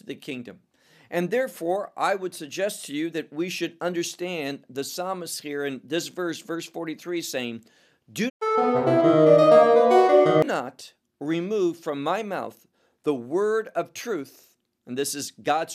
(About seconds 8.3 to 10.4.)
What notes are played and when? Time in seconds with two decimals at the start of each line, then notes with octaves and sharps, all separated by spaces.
8.42 A4
8.57 B3
8.75 C3
8.87 E4
9.03 D#3
9.26 D4
9.38 D#5
9.51 A#3
9.75 B4
9.90 F#4
10.09 D4
10.25 D#3